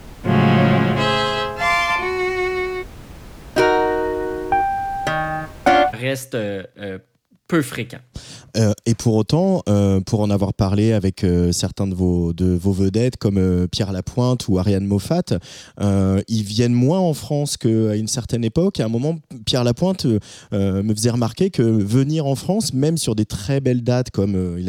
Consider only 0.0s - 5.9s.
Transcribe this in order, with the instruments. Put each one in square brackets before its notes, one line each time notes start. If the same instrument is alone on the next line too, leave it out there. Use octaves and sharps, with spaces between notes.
[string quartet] A2 C#3 F3 F#3 G#3
G#4 C5 E5
F5 A5 C6 D6
F#4
[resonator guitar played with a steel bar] D#4 F#4 A#4
[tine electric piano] G5
[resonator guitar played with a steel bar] D#3
[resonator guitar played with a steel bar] C#4 D4 F4 [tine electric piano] F#5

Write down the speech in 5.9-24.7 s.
reste euh, euh, peu fréquent. Euh, et pour autant, euh, pour en avoir parlé avec euh, certains de vos, de vos vedettes comme Pierre Lapointe ou Ariane Moffat, ils viennent moins en France qu'à une certaine époque. À un moment, Pierre Lapointe me faisait remarquer que venir en France, même sur des très belles dates comme il